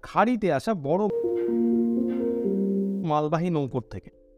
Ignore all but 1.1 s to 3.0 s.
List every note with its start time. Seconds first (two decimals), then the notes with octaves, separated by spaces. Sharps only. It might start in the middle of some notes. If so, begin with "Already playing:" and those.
Already playing: A#4
1.23 F4
1.48 A#3
1.73 F4
1.96 C4
2.20 A#4
2.44 G3